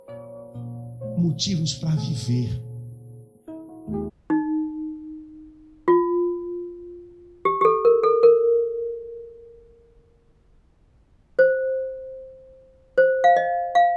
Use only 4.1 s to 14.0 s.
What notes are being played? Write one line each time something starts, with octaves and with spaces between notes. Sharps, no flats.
D#4
F4
G4
G4
A4
A#4
A4
A#4
C5
C5
F5
D#5
F5